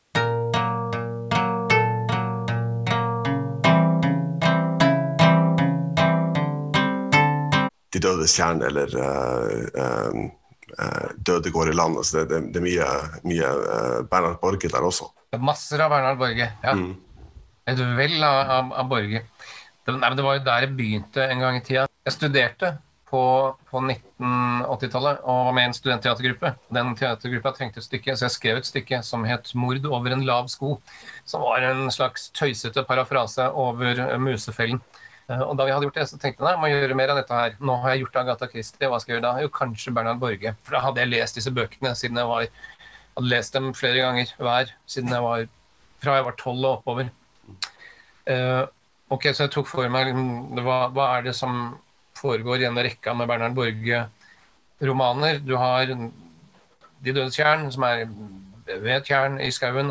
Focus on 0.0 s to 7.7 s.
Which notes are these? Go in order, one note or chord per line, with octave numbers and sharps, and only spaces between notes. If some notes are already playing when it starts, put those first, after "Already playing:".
A#2 A#4
F#3 A#3
A#2
F#3 A#3
A#2 A4
F#3 A#3
A#2
F#3 A#3
C#3
E3 G3 C4
C#3
E3 G3 C4
C#3 E4
E3 G3 C4
C#3
E3 G3 C4
D3
G3 C4
D3 A4
G3 C4